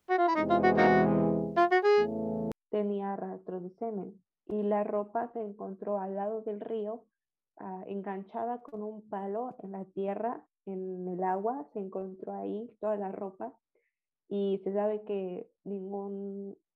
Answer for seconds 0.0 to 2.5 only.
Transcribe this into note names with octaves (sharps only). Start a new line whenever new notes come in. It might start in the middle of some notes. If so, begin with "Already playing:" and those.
F#4
F4
E4
E2 C3 E3 G#3 D#4
F4
F#4
A#3 D#4 F#4
F4
F#4
G#4
E2 C#3 E3 A3